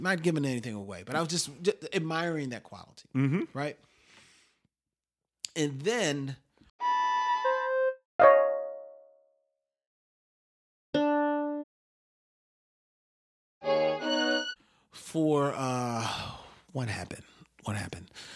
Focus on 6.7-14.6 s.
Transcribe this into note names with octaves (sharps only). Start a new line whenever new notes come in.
A5 B5
C5
C#5 D#5 F5
D4
D#2 G#4 C#5
B3 D#4 C#5 F#6